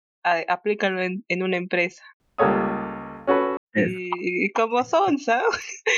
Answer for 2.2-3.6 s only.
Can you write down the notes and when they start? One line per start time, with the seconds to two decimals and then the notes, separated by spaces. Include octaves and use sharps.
2.38 C#2 G3 A#3 A4 C#5 D#6
3.27 C#4 F#4 A4 B4